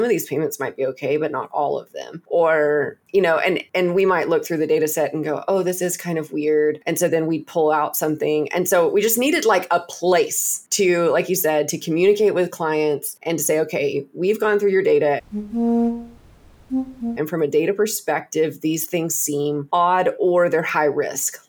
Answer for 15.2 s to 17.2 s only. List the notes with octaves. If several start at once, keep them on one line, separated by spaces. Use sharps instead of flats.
G#3
A#3
C4
A#3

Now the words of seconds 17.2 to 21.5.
And from a data perspective, these things seem odd or they're high risk.